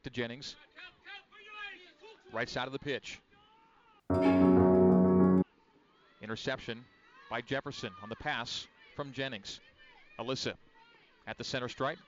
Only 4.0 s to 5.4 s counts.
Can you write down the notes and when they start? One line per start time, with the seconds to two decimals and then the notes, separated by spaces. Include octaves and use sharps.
4.10 F#2
4.25 C#4
4.41 F#3
4.57 F#2
4.74 F#3
4.89 F#2
5.04 F#3
5.20 C#4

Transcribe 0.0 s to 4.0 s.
to Jennings. Right side of the pitch.